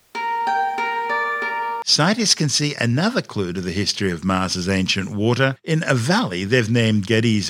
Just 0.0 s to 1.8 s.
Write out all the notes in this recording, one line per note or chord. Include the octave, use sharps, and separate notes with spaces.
A#4
G5
A#4
D5
A#4